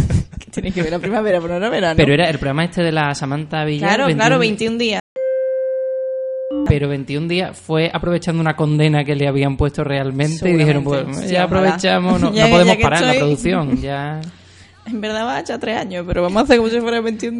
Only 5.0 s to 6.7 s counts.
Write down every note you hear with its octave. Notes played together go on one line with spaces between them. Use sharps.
C5
D4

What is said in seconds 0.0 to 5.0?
Tiene que ver la primavera, pero no verano. Pero era el programa este de la Samantha Villar. Claro, claro, 21 días.